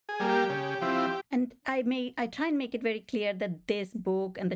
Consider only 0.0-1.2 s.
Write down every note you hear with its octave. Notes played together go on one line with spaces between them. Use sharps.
G#4
G3 A#3
G4
C#3
F3 C4 E4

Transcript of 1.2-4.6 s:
and I may I try and make it very clear that this book and the